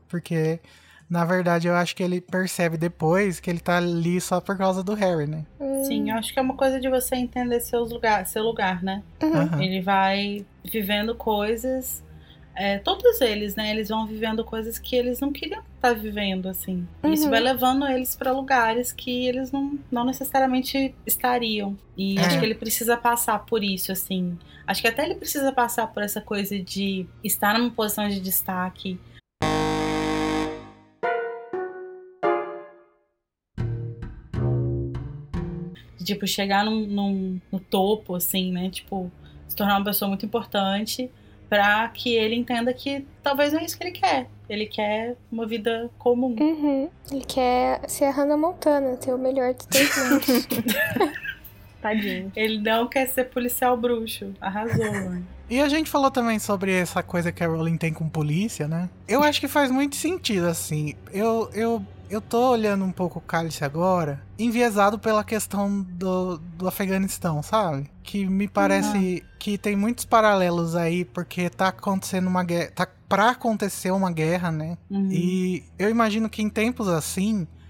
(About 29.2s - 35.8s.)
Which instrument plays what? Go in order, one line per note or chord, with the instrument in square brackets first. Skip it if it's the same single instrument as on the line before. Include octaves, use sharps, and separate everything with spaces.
[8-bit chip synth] G#1 D#3
[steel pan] A#4 B4 F5
F#4
F4 G#4 D5 F5
[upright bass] A#2 D#3
D#4
C#2 B2
D3
D#3 F3